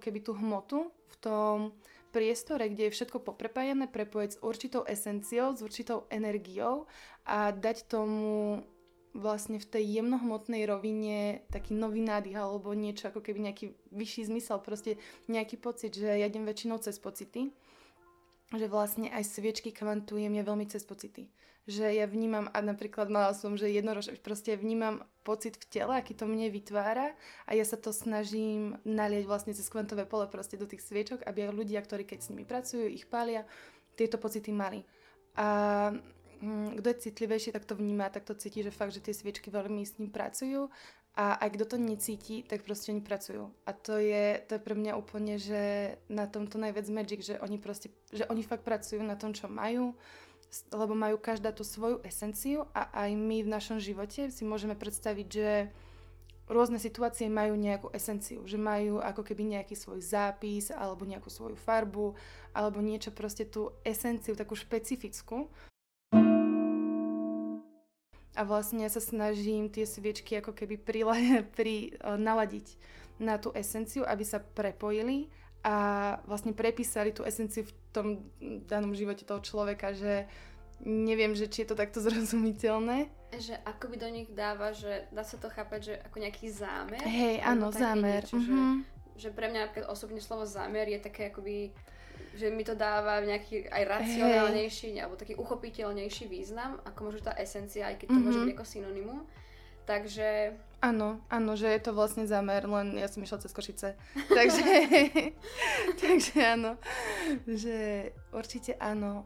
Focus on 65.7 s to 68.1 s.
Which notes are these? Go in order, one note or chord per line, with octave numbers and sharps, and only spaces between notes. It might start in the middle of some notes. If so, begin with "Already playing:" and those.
A3 B3 D#4 F4 E5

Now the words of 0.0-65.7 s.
keby tú hmotu v tom priestore, kde je všetko poprepájané, prepojiť s určitou esenciou, s určitou energiou a dať tomu vlastne v tej jemnohmotnej rovine taký nový nádych alebo niečo ako keby nejaký vyšší zmysel, proste nejaký pocit, že ja idem väčšinou cez pocity že vlastne aj sviečky kvantujem ja veľmi cez pocity. Že ja vnímam, a napríklad mala som, že jednorož, proste vnímam pocit v tele, aký to mne vytvára a ja sa to snažím nalieť vlastne cez kvantové pole proste do tých sviečok, aby ľudia, ktorí keď s nimi pracujú, ich pália, tieto pocity mali. A kto je citlivejší, tak to vníma, tak to cíti, že fakt, že tie sviečky veľmi s ním pracujú a aj kto to necíti, tak proste oni pracujú. A to je, to je pre mňa úplne, že na tomto najviac magic, že oni proste, že oni fakt pracujú na tom, čo majú, lebo majú každá tú svoju esenciu a aj my v našom živote si môžeme predstaviť, že rôzne situácie majú nejakú esenciu, že majú ako keby nejaký svoj zápis alebo nejakú svoju farbu alebo niečo proste tú esenciu takú špecifickú